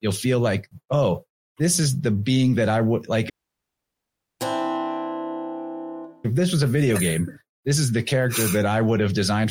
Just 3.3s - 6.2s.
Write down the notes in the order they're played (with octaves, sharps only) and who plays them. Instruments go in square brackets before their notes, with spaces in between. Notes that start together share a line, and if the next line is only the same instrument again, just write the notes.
[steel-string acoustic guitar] E3 C4 D4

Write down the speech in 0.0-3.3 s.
You'll feel like, oh, this is the being that I would like.